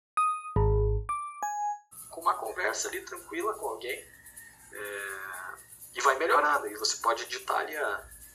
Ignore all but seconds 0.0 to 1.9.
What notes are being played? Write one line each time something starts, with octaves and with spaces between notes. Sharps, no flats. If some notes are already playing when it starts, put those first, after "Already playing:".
D#6
G#1
D6
G#5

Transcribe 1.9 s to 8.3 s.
com uma conversa ali tranquila com alguém. É, e vai melhorando. E você pode editar ali a,